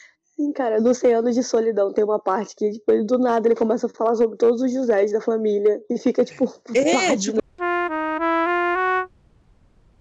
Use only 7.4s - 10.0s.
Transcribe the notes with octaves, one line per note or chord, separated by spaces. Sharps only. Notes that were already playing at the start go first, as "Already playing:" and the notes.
F4
D#4
E4
F4
F#4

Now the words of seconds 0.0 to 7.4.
Sim, cara, no 100 anos de solidão tem uma parte que, tipo, ele, do nada ele começa a falar sobre todos os Josés da família e fica, tipo, É, tipo,